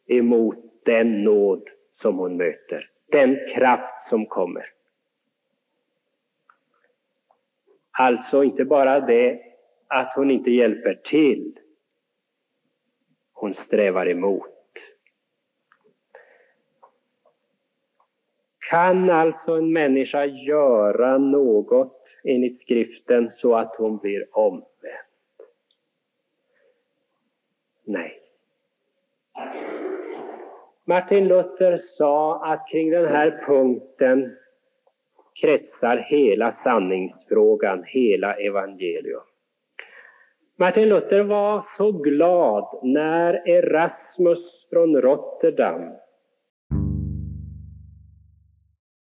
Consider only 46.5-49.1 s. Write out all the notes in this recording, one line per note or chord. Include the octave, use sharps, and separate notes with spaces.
D2 G2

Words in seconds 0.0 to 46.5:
emot den nåd som hon möter, den kraft som kommer. Alltså inte bara det att hon inte hjälper till, hon strävar emot. Kan alltså en människa göra något enligt skriften så att hon blir omvänd? Nej. Martin Luther sa att kring den här punkten kretsar hela sanningsfrågan, hela evangelium. Martin Luther var så glad när Erasmus från Rotterdam